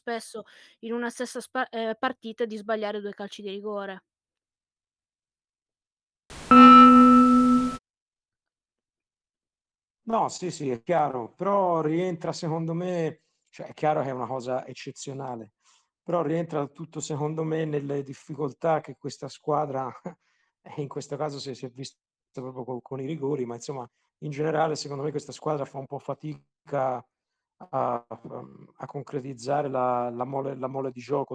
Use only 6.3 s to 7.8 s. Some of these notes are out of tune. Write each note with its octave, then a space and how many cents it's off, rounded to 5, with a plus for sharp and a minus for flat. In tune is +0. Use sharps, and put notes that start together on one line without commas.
B3 +15 E6 +0